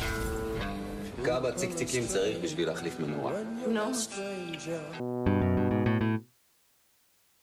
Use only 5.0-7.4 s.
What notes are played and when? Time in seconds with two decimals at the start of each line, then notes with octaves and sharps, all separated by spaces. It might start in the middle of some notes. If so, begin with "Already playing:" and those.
Already playing: B2
5.26 G2
5.41 F#2
5.57 G2
5.71 G#2
5.86 A2
6.01 A2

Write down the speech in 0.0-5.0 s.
כמה ציקציקים צריך בשביל להחליף מנורה? No. של...